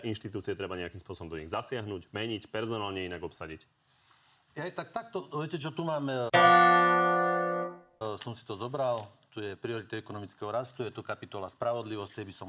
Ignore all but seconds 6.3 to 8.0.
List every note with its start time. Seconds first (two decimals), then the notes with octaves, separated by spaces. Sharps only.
6.34 F3 B3 D4